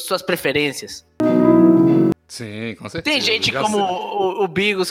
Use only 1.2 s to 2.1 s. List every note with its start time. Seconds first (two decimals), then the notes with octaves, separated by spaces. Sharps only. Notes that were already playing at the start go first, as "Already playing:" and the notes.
Already playing: B2 D#4
1.29 F#3 B3
1.40 D#4
1.44 B2 E4
1.59 F#3 B3
1.75 C#3
1.90 F#3 A#3